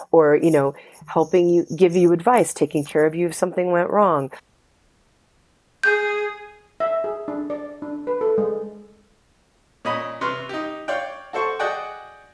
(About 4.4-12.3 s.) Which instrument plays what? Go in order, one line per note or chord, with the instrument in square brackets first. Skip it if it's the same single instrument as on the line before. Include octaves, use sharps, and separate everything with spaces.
[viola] G#4 [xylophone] G6
[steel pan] E5
G#4
D4
D5
D4
B4
A4
G#3
[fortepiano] A#2 C#4 D#5 B5 D#6
C3 B4 C6 F6
D#4 G4
C#5 D5 F5 G5
F#4 A4 C5 C#6
F#4 G#4 D5 D#5 F#5 G5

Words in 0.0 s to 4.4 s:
or you know, helping you give you advice, taking care of you if something went wrong.